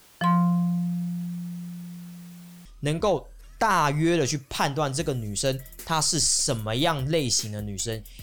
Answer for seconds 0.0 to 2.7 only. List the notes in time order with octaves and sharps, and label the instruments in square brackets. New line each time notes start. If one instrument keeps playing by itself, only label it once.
[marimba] F3 C6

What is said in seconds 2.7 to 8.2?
能够大约的去判断这个女生她是什么样类型的女生。